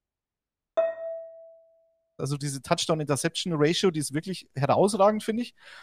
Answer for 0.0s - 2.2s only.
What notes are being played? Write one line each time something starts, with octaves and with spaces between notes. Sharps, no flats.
E5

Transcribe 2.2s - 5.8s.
Also diese Touchdown-Interception-Ratio, die ist wirklich herausragend, finde ich,